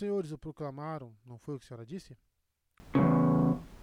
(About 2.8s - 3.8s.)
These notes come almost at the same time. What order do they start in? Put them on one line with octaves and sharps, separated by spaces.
C#3 G2 E2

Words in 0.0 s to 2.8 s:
senhores o proclamaram, não foi o que a senhora disse?